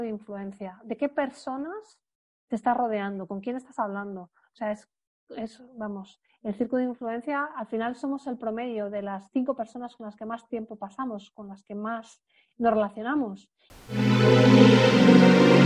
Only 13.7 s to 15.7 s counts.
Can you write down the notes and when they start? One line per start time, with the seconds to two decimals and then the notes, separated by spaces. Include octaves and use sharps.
13.87 B2 G#3 C4 A4 B4
14.34 A#4 C5
14.82 C#3 F#3 B3 D4
15.29 F4 G4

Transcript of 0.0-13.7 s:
de influencia. ¿De qué personas te estás rodeando? ¿Con quién estás hablando? O sea, es, es, vamos, el círculo de influencia, al final somos el promedio de las cinco personas con las que más tiempo pasamos, con las que más nos relacionamos.